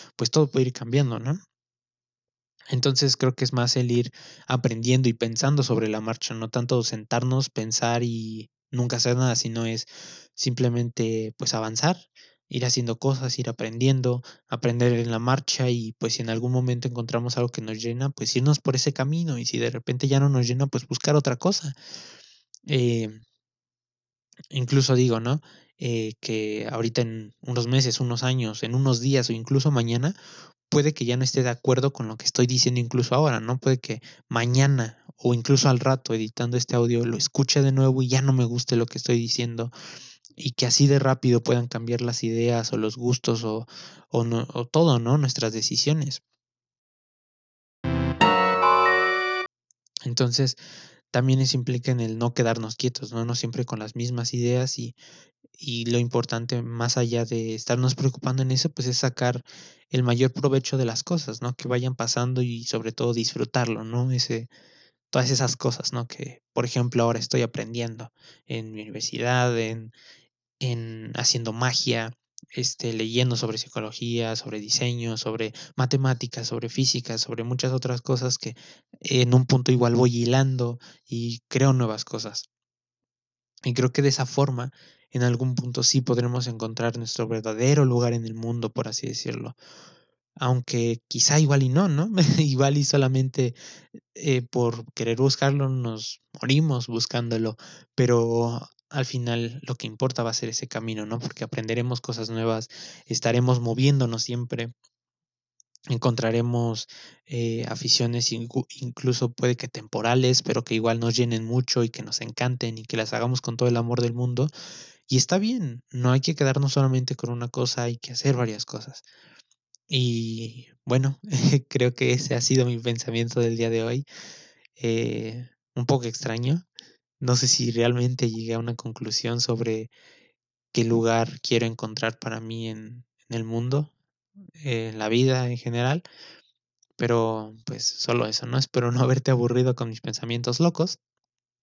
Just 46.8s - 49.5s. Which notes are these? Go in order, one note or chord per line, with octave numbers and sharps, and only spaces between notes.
E2 C3
F#2 F#3 B4 C#5 A#5 C#6 E6
F#4 D5 G#5 B5 C6 D6
A#6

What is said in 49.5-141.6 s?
Entonces, también eso implica en el no quedarnos quietos, ¿no? No siempre con las mismas ideas y, y lo importante, más allá de estarnos preocupando en eso, pues es sacar el mayor provecho de las cosas, ¿no? Que vayan pasando y sobre todo disfrutarlo, ¿no? Ese, todas esas cosas, ¿no? Que, por ejemplo, ahora estoy aprendiendo en mi universidad, en, en haciendo magia, este, leyendo sobre psicología, sobre diseño, sobre matemáticas, sobre física, sobre muchas otras cosas que en un punto igual voy hilando y creo nuevas cosas. Y creo que de esa forma, en algún punto sí podremos encontrar nuestro verdadero lugar en el mundo, por así decirlo. Aunque quizá igual y no, ¿no? igual y solamente eh, por querer buscarlo nos morimos buscándolo, pero al final lo que importa va a ser ese camino, ¿no? Porque aprenderemos cosas nuevas, estaremos moviéndonos siempre, encontraremos eh, aficiones incluso puede que temporales, pero que igual nos llenen mucho y que nos encanten y que las hagamos con todo el amor del mundo. Y está bien, no hay que quedarnos solamente con una cosa, hay que hacer varias cosas. Y bueno, creo que ese ha sido mi pensamiento del día de hoy. Eh, un poco extraño. No sé si realmente llegué a una conclusión sobre qué lugar quiero encontrar para mí en, el mundo, en la vida en general. Pero pues solo eso, ¿no? Espero no haberte aburrido con mis pensamientos locos,